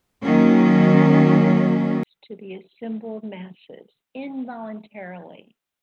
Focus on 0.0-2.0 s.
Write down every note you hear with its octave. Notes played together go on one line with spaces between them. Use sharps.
D#3 F#3 A#3 C#4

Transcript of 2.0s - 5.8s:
to the assembled masses involuntarily,